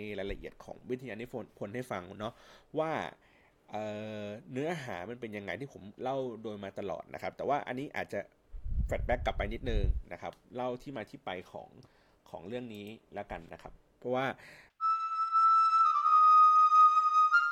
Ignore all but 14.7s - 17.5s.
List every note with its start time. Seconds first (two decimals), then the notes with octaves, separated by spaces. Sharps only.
14.81 E6
15.33 E6
15.84 D#6
15.94 D6
16.04 D#6
17.33 F6